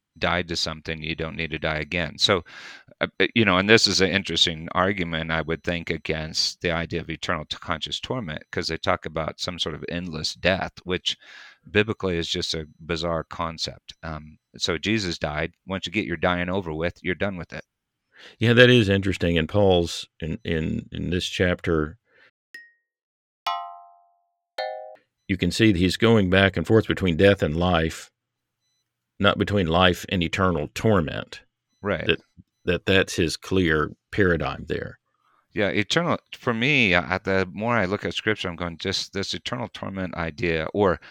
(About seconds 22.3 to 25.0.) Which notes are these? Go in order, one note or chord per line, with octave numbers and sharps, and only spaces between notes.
A#6
F5 G5 A5 C6 D#6 E6
C5 D#5 F#5 G5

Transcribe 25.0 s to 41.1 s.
you can see that he's going back and forth between death and life, not between life and eternal torment. Right. That- That that's his clear paradigm there. Yeah, eternal for me. uh, The more I look at scripture, I'm going just this eternal torment idea, or